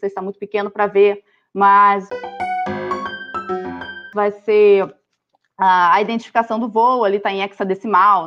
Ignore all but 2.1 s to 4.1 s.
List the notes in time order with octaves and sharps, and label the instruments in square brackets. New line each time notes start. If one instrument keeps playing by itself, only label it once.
[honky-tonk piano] B4
G5
F#5
G#1
C#6
G6
E6
F#3
F2
G6